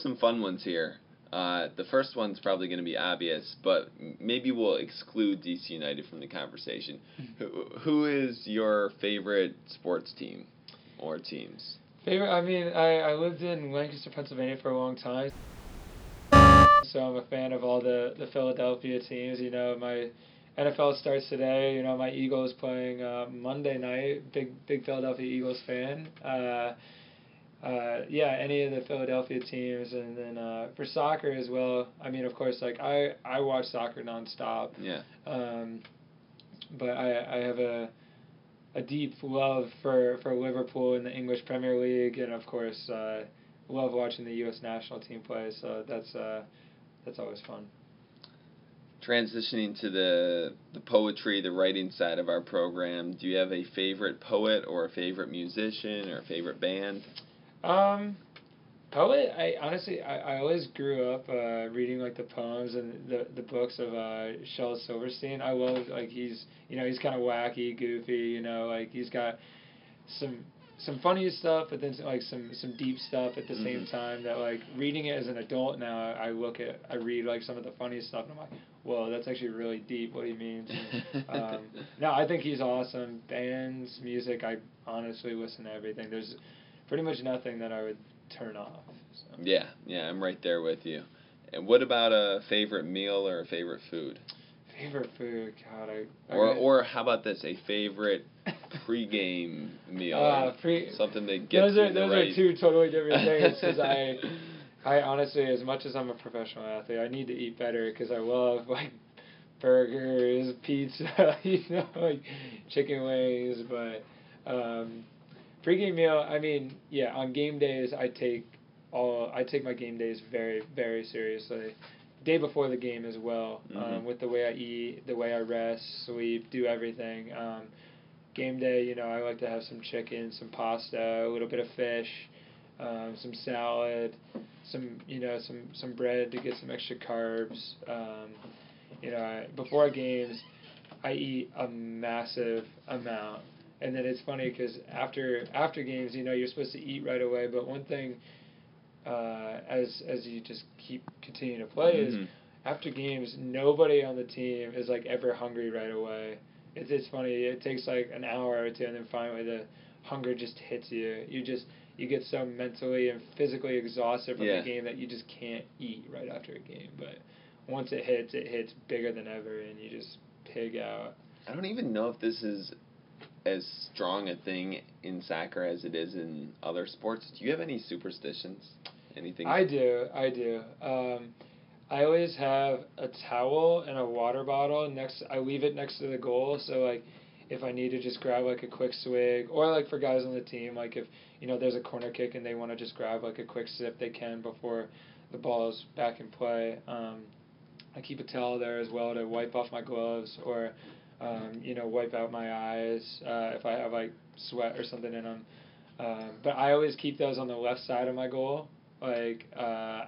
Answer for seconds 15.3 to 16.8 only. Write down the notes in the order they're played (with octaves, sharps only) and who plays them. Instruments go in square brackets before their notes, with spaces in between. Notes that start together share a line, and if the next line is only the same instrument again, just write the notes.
[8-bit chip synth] D2 G2 C#4 [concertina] D5